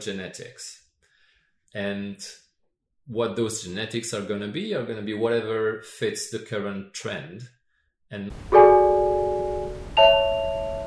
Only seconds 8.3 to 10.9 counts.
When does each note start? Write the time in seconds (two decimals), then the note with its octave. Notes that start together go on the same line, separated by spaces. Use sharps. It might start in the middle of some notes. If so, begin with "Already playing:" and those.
8.52 F#4 G#4 A4 D5 G#5
9.97 C#5 E5 A5 F7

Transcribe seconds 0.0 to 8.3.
genetics. And what those genetics are going to be are going to be whatever fits the current trend and